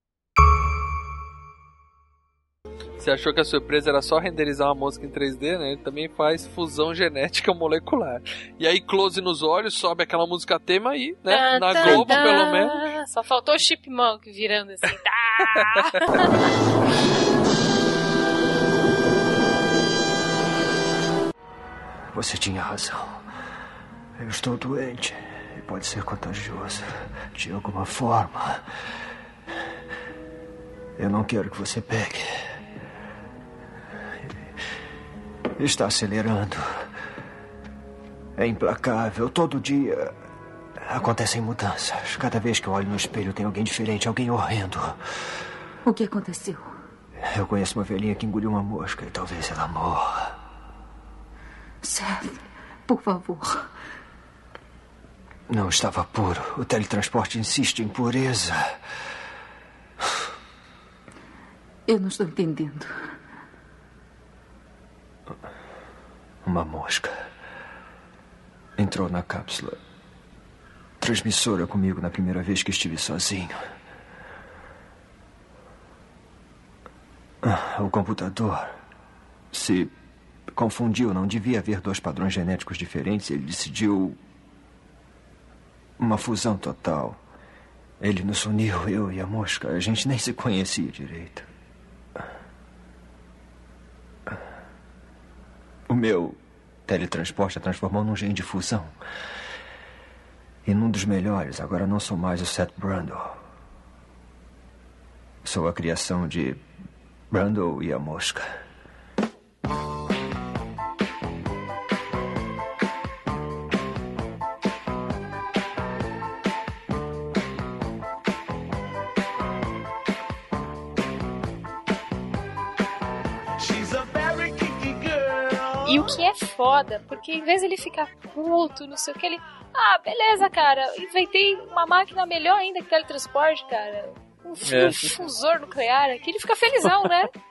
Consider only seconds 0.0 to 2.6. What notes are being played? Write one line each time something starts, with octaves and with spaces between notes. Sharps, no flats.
D2 C#6 D6 E6 D7